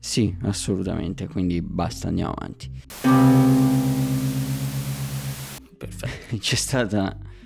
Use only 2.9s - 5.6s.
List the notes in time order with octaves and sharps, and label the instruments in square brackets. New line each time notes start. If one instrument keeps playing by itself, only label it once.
[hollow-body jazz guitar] C#2 C3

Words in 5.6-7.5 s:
Perfetto. C'è stata,